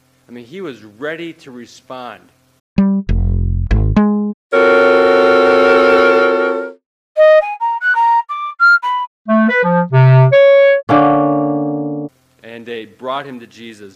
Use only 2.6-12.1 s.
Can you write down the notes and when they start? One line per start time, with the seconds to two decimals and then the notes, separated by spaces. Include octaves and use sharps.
2.78 G3
3.09 F1
3.71 G#1
3.96 G#3
4.54 C4 F4 F#4 A4 A#4 C#5
7.17 D#5
7.42 G#5
7.60 A#5
7.81 F#6
7.95 A#5
8.29 D6
8.59 F6
8.83 B5
9.29 A3
9.48 B4
9.64 F3
9.93 C3
10.33 C#5
10.89 D3 A#3 C#4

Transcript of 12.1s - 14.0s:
And they brought him to Jesus.